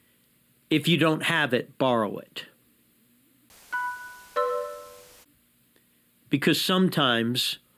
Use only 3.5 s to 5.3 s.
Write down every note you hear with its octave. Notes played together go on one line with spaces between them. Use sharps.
B5 F#6
B4 D5 C6 E6